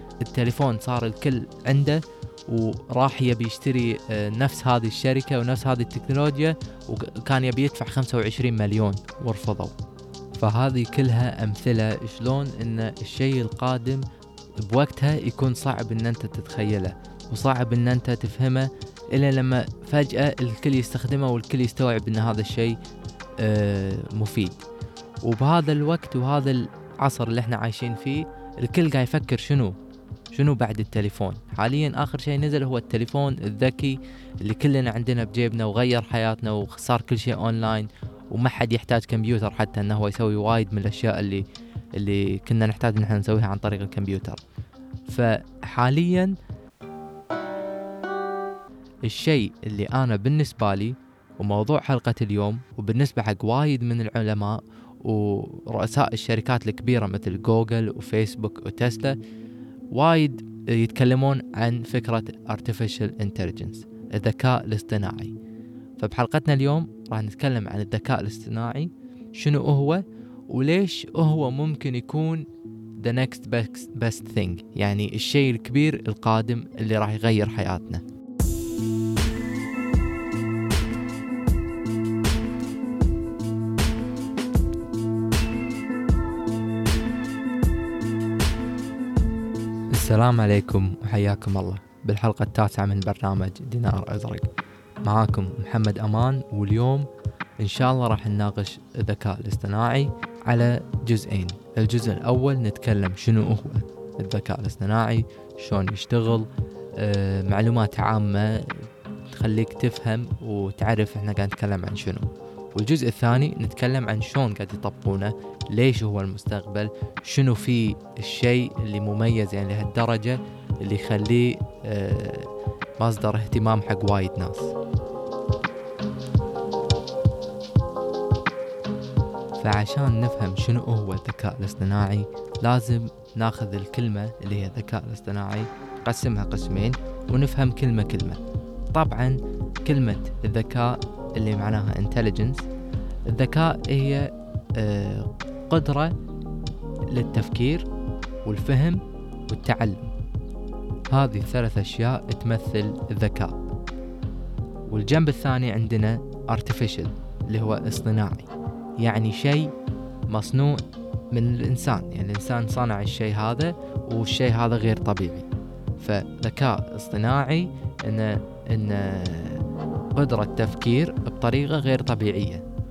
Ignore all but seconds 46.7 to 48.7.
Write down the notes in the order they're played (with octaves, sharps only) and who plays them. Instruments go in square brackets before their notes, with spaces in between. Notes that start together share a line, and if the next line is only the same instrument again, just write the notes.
[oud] D#2 G4
[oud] G3 D#4 [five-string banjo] E4 F#4
[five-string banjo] F#4 [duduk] G4